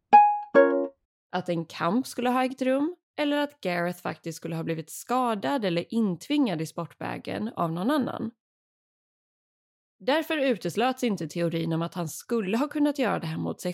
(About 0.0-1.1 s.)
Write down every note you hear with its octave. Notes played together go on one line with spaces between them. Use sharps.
G#5
C#4 F4 A#4 C#5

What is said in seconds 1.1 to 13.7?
att en kamp skulle ha ägt rum eller att Gareth faktiskt skulle ha blivit skadad eller intvingad i sportbägen av någon annan. Därför uteslöts inte teorin om att han skulle ha kunnat göra det här mot sig